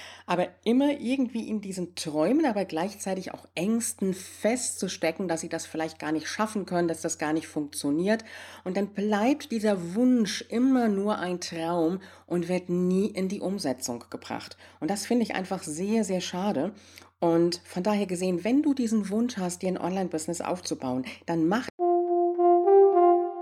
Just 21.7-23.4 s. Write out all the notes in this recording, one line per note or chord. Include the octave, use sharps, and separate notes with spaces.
F4
F4
F4
G4
F4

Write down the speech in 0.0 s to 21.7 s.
aber immer irgendwie in diesen Träumen, aber gleichzeitig auch Ängsten festzustecken, dass sie das vielleicht gar nicht schaffen können, dass das gar nicht funktioniert. Und dann bleibt dieser Wunsch immer nur ein Traum und wird nie in die Umsetzung gebracht. Und das finde ich einfach sehr, sehr schade. Und von daher gesehen, wenn du diesen Wunsch hast, dir ein Online-Business aufzubauen, dann mach